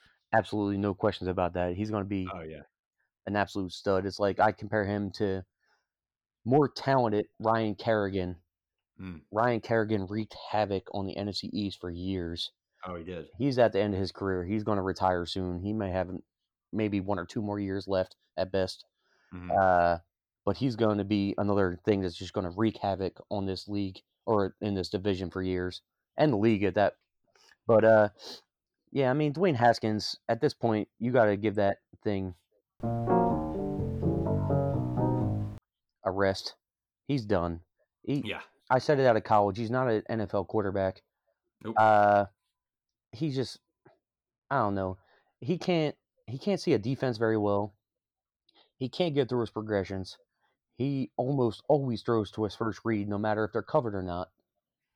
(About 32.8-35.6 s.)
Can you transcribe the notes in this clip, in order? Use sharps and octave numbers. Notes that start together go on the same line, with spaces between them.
A#2
F3 A#3 C#4 F#4
D#2
D3 G3
F1
F2 C#3 E3 G3
G1
F#2 C#3
B1
B2 G3 C4 D#4
G#1